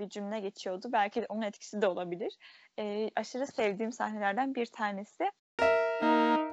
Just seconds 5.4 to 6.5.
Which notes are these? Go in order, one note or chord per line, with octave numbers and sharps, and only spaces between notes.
A#4 E5
A#3 D#4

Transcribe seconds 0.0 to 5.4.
Bir cümle geçiyordu. Belki de onun etkisi de olabilir. E, aşırı sevdiğim sahnelerden bir tanesi.